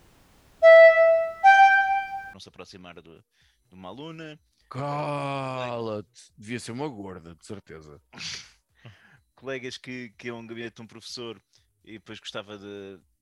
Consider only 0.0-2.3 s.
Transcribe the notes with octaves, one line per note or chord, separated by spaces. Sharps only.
E5
G5